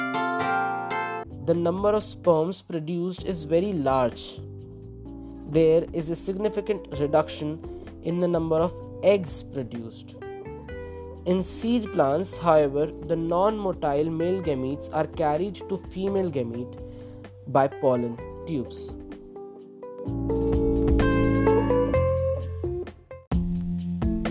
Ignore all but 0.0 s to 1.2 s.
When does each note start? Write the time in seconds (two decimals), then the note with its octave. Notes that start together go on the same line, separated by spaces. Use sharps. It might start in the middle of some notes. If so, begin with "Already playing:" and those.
Already playing: C3 D5 F5
0.14 F4 A4
0.39 A#2 F3 G4 A#4
0.90 A4 C5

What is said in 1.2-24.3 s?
the number of sperms produced is very large, there is a significant reduction in the number of eggs produced. In seed plants, however, the non motile male gametes are carried to female gamete by pollen tubes.